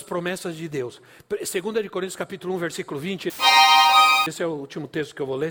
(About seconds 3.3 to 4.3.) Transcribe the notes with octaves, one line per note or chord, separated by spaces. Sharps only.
G5 A#5 C6 D#6
D#6 D7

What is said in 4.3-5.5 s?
esse é o último texto que eu vou ler,